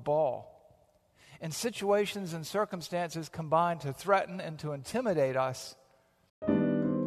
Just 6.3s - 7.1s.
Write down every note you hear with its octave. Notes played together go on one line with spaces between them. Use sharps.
D#5
D#3 G3 B3 D4 D5
C4 C5